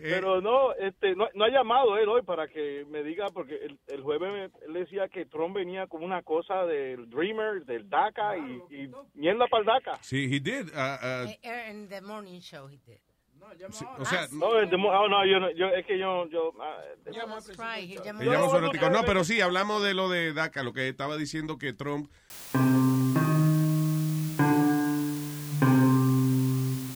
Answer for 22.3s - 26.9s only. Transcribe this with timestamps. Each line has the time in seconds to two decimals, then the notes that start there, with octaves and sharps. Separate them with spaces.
22.55 C3
23.16 D#3
24.39 D3
25.62 C3